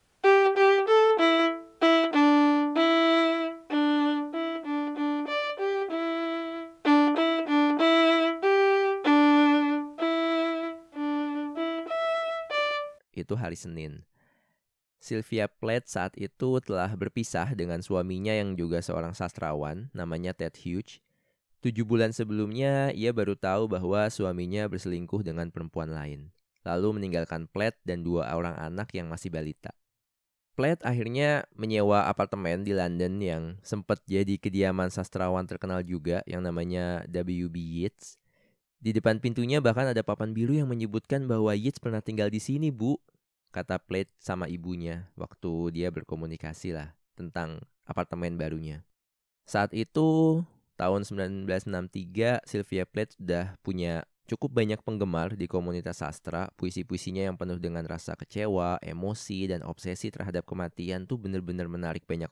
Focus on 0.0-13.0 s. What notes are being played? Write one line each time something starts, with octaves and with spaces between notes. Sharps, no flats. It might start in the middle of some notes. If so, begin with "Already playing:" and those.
G4
G4
A4
E4
E4
D4
E4
D4
E4
D4
D4
D5
G4
E4
D4
E4
D4
E4
G4
D4
E4
D4
E4
E5
D5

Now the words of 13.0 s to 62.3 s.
Itu hari Senin. Sylvia Plath saat itu telah berpisah dengan suaminya yang juga seorang sastrawan, namanya Ted Hughes. Tujuh bulan sebelumnya, ia baru tahu bahwa suaminya berselingkuh dengan perempuan lain, lalu meninggalkan Plath dan dua orang anak yang masih balita. Plath akhirnya menyewa apartemen di London yang sempat jadi kediaman sastrawan terkenal juga yang namanya W.B. Yeats. Di depan pintunya bahkan ada papan biru yang menyebutkan bahwa Yeats pernah tinggal di sini, Bu kata Plate sama ibunya waktu dia berkomunikasi lah tentang apartemen barunya. Saat itu tahun 1963 Sylvia Plath sudah punya cukup banyak penggemar di komunitas sastra. Puisi-puisinya yang penuh dengan rasa kecewa, emosi, dan obsesi terhadap kematian tuh bener-bener menarik banyak